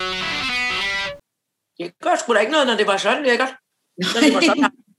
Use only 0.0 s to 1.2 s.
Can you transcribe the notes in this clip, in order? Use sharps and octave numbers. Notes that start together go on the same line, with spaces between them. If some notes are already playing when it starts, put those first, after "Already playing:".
Already playing: F#3
F#4
E4
D4
C4
B3
F#3
G3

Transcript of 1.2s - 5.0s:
Det gør sgu da ikke noget, når det var sådan lækkert. Når det var sådan.